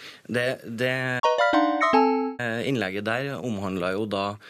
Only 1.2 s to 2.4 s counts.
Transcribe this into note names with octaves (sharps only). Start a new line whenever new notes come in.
B4 D#5 A#5 C#6
D5 F5 B5 F6 B6
D4 D#4 D5 F5 F#5 C6
E5 C6 D#6 E6 A#6 C#7
C4 A4 G#5 A5